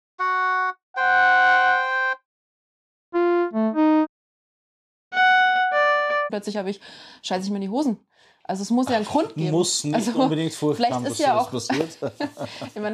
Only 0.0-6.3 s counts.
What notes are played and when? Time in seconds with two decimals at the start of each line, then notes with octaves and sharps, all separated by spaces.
0.19 F#4 F#5
0.97 C5 F#5 G5
3.14 F4
3.53 A3
3.74 D#4
5.13 F#5
5.73 D5